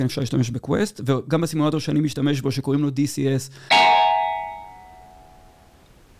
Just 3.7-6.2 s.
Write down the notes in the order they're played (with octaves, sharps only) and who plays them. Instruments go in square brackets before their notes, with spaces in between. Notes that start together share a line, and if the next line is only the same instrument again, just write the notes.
[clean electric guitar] E5 F#5 G#5 A#5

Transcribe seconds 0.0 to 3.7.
אפשר להשתמש ב Quest, וגם בסימולטור שאני משתמש בו, שקוראים לו DCS,